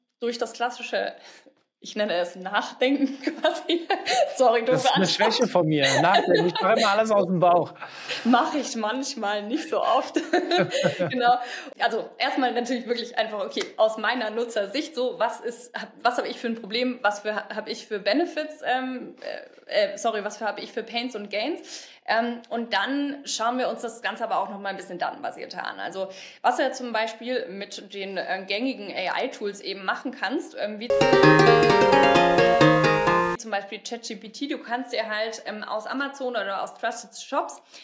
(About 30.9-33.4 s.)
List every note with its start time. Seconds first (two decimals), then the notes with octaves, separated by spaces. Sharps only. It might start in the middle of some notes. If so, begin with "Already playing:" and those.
Already playing: G#4 C#5
31.01 C4 A#4
31.13 G4
31.23 D#3 G#4
31.39 G4
31.46 A#3 G#4
31.63 G#4
31.69 G3 A#4
31.81 C5
31.92 C#4 D#5
32.03 F5
32.15 F3 D#5
32.38 A#3 C#5
32.61 D#3 C5
32.84 G#3 A#4
33.07 F3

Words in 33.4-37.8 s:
zum Beispiel ChatGPT, du kannst dir halt ähm, aus Amazon oder aus Trusted Shops